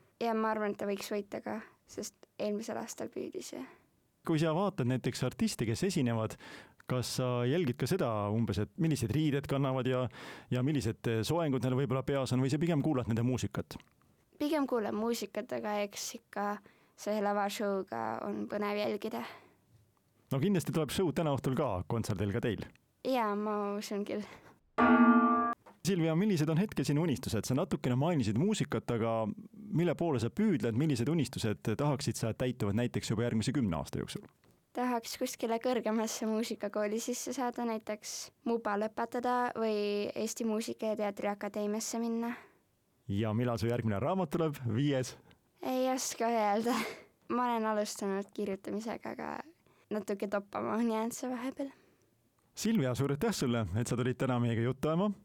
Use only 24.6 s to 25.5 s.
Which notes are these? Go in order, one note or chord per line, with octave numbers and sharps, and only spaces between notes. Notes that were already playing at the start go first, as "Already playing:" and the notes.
A#3 B3 D#4 E4 A4